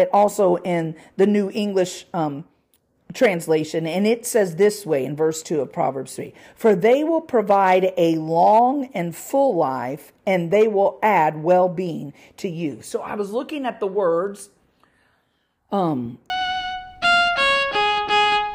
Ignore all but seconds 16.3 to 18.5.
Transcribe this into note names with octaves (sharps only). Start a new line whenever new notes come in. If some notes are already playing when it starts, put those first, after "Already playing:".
Already playing: F#5
F5
C#5
G#4
G#4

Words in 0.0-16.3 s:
it also in the New English um, translation, and it says this way in verse 2 of Proverbs 3 For they will provide a long and full life, and they will add well being to you. So I was looking at the words, um,